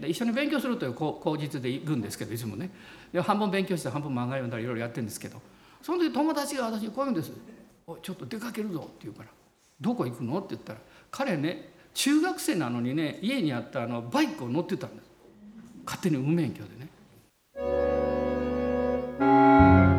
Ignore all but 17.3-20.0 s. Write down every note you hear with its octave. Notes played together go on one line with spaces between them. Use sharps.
D2 B3 C#5
C3 C#4
F#2 D3 F#3 F4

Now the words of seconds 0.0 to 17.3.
一緒に勉強するという口実で行くんですけどいつもね。で半分勉強して半分漫画読んだりいろいろやってるんですけどその時友達が私にこう言うんです「おちょっと出かけるぞ」って言うから「どこ行くの?」って言ったら彼ね中学生なのにね家にあったあのバイクを乗ってたんです。勝手に無免許でね。